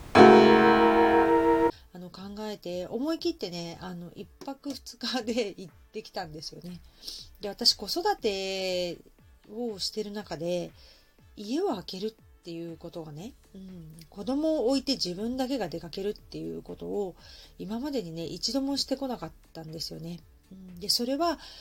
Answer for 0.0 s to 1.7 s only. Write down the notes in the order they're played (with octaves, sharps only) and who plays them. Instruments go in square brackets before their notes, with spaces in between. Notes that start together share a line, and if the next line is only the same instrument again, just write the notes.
[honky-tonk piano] C#2 A3 F#4 [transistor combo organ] E4 A#4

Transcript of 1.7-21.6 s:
あの考えて、思い切ってね、あの、一泊二日で 行ってきたんですよね。で、私子育てをしてる中で、家を空けるっていうことがね、うん、子供を置いて自分だけが出かけるっていうことを今までにね、一度もしてこなかったんですよね。うん、で、それは、